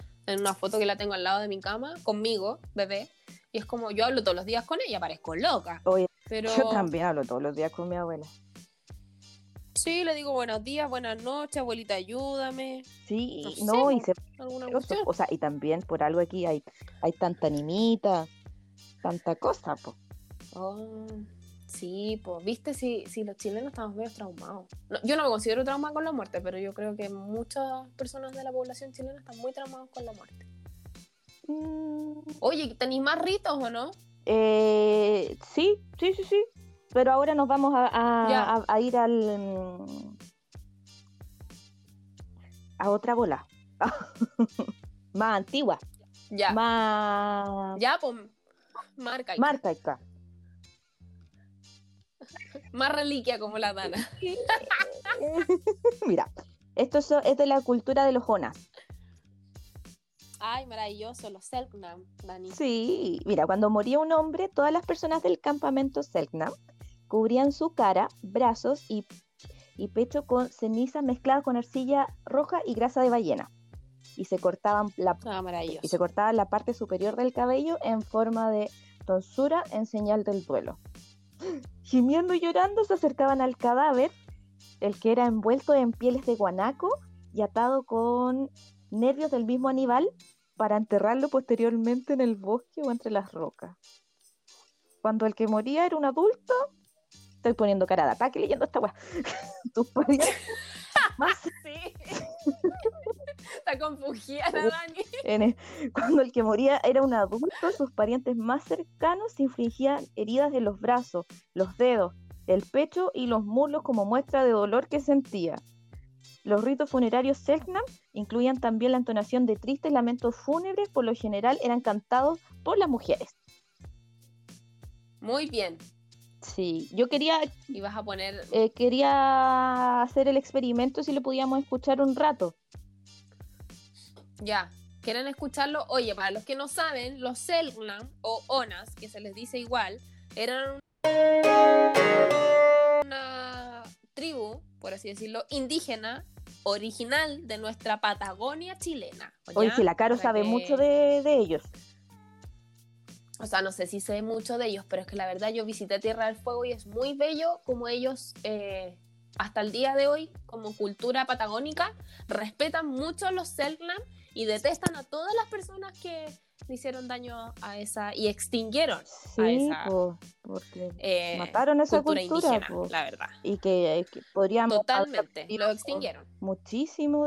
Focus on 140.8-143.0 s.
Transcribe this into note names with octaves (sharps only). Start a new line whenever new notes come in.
D#4
C#4 D#4 G#4
D#3 F#3 G#3 C#4
D4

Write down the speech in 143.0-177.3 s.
una tribu, por así decirlo, indígena, original de nuestra Patagonia chilena. Oye, ¿ya? si la Caro Para sabe que- mucho de, de ellos. O sea, no sé si sé mucho de ellos, pero es que la verdad yo visité Tierra del Fuego y es muy bello como ellos, eh, hasta el día de hoy, como cultura patagónica, respetan mucho a los Selknam y detestan a todas las personas que le hicieron daño a esa y extinguieron Sí, esa, po, porque eh, mataron esa cultura, cultura, indígena, po. la verdad. y que, eh, que podríamos Totalmente, lo extinguieron. muchísimo